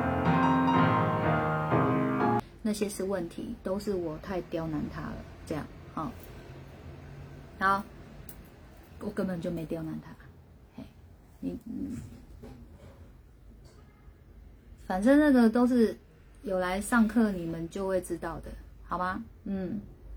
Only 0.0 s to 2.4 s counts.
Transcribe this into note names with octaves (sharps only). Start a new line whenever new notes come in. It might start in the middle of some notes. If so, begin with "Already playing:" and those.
Already playing: F1 D#2 D#3 C4
F2 C3 D#3 A#5
C6
A#5
A#5
A#1 G#2 D#3 C6
D#2 D#3 A#3 D#4
C2 C3 G#3 D#4 C6
A#2 G#3 G#5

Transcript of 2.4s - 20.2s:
那些是问题，都是我太刁难他了。这样，好，好，我根本就没刁难他，嘿，你嗯。反正那个都是有来上课，你们就会知道的，好吗？嗯，